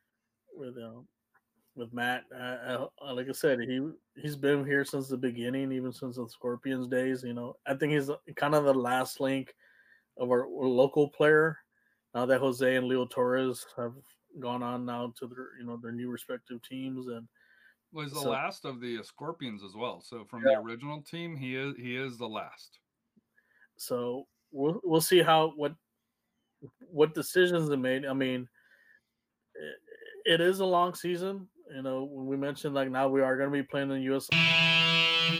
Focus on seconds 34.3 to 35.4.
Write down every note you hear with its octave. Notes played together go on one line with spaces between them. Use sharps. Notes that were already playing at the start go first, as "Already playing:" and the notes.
E3 E4